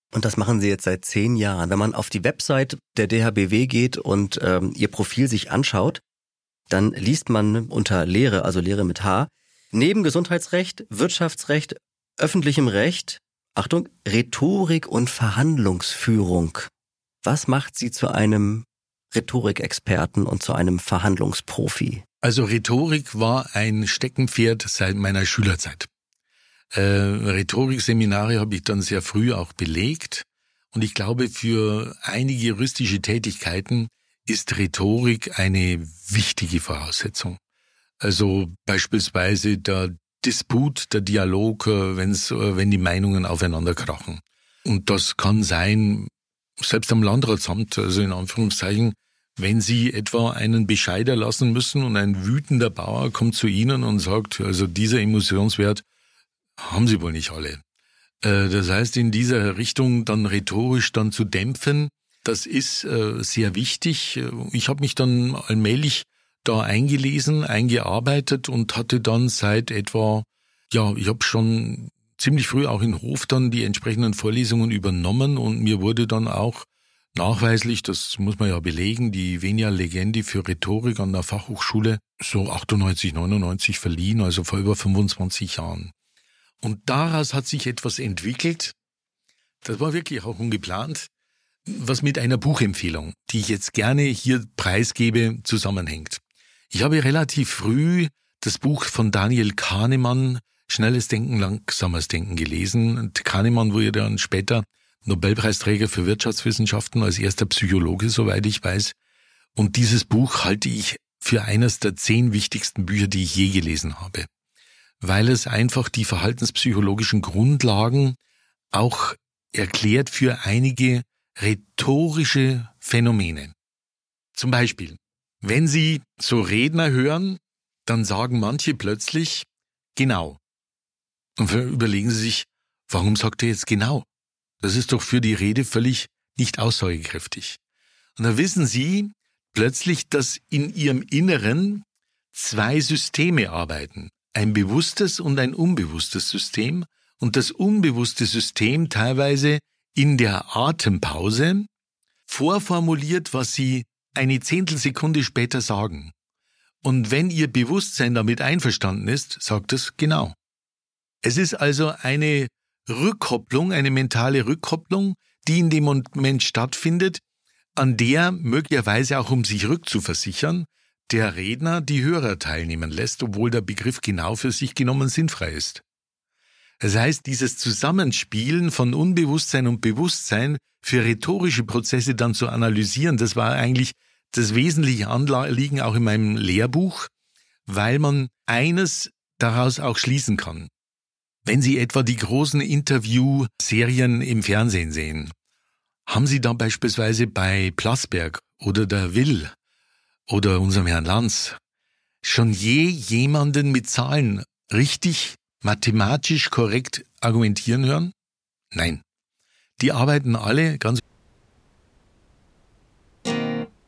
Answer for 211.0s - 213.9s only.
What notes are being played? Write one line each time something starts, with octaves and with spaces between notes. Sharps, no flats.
B2 D#3 A#3 C4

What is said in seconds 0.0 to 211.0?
Und das machen Sie jetzt seit zehn Jahren. Wenn man auf die Website der DHBW geht und ähm, Ihr Profil sich anschaut, dann liest man unter Lehre, also Lehre mit H, neben Gesundheitsrecht, Wirtschaftsrecht, öffentlichem Recht, Achtung, Rhetorik und Verhandlungsführung. Was macht sie zu einem Rhetorikexperten und zu einem Verhandlungsprofi? Also Rhetorik war ein Steckenpferd seit meiner Schülerzeit. Äh, Rhetorikseminare habe ich dann sehr früh auch belegt. Und ich glaube, für einige juristische Tätigkeiten ist Rhetorik eine wichtige Voraussetzung. Also beispielsweise der Disput, der Dialog, äh, wenn's, äh, wenn die Meinungen aufeinander krachen. Und das kann sein, selbst am Landratsamt, also in Anführungszeichen, wenn Sie etwa einen Bescheid erlassen müssen und ein wütender Bauer kommt zu Ihnen und sagt, also dieser Emotionswert haben Sie wohl nicht alle. Äh, das heißt, in dieser Richtung dann rhetorisch dann zu dämpfen, das ist sehr wichtig. Ich habe mich dann allmählich da eingelesen, eingearbeitet und hatte dann seit etwa, ja, ich habe schon ziemlich früh auch in Hof dann die entsprechenden Vorlesungen übernommen und mir wurde dann auch nachweislich, das muss man ja belegen, die Venia Legendi für Rhetorik an der Fachhochschule so 98, 99 verliehen, also vor über 25 Jahren. Und daraus hat sich etwas entwickelt, das war wirklich auch ungeplant, was mit einer Buchempfehlung, die ich jetzt gerne hier preisgebe, zusammenhängt. Ich habe relativ früh das Buch von Daniel Kahnemann, Schnelles Denken, Langsames Denken gelesen. Und Kahnemann wurde dann später Nobelpreisträger für Wirtschaftswissenschaften als erster Psychologe, soweit ich weiß. Und dieses Buch halte ich für eines der zehn wichtigsten Bücher, die ich je gelesen habe. Weil es einfach die verhaltenspsychologischen Grundlagen auch erklärt für einige rhetorische Phänomene. Zum Beispiel, wenn Sie so Redner hören, dann sagen manche plötzlich genau. Und überlegen Sie sich, warum sagt er jetzt genau? Das ist doch für die Rede völlig nicht aussagekräftig. Und dann wissen Sie plötzlich, dass in Ihrem Inneren zwei Systeme arbeiten. Ein bewusstes und ein unbewusstes System. Und das unbewusste System teilweise in der Atempause vorformuliert, was Sie eine Zehntelsekunde später sagen. Und wenn Ihr Bewusstsein damit einverstanden ist, sagt es genau. Es ist also eine Rückkopplung, eine mentale Rückkopplung, die in dem Moment stattfindet, an der möglicherweise auch um sich rückzuversichern, der Redner die Hörer teilnehmen lässt, obwohl der Begriff genau für sich genommen sinnfrei ist. Das heißt, dieses Zusammenspielen von Unbewusstsein und Bewusstsein für rhetorische Prozesse dann zu analysieren, das war eigentlich das wesentliche Anliegen auch in meinem Lehrbuch, weil man eines daraus auch schließen kann. Wenn Sie etwa die großen Interview-Serien im Fernsehen sehen, haben Sie da beispielsweise bei Plasberg oder der Will oder unserem Herrn Lanz schon je jemanden mit Zahlen richtig mathematisch korrekt argumentieren hören? Nein. Die arbeiten alle, ganz